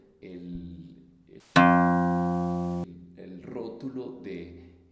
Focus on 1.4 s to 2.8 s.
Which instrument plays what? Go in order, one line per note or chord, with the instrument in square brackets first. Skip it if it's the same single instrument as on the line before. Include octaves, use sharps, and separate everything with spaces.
[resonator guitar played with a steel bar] F2